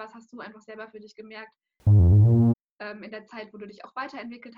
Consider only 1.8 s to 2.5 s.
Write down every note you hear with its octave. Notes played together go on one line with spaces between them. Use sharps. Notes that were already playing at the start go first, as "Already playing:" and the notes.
G#2
F2
G#2
A#2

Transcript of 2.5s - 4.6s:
ähm, in der Zeit, wo du dich auch weiterentwickelt